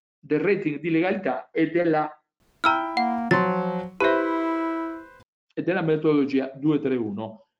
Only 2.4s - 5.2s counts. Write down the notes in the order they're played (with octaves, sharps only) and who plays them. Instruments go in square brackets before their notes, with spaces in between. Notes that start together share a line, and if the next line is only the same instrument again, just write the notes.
[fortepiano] E4 G5 [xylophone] A#5 E6 F6
[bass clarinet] A#3 [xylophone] F#5
[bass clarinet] F3 [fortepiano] F#3 C6 [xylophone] A6
[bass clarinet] E4 [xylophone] G4 E5 [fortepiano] B4 C5